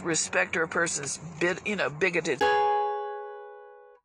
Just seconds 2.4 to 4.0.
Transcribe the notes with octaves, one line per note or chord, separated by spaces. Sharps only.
G#4 B4 C#5 G#5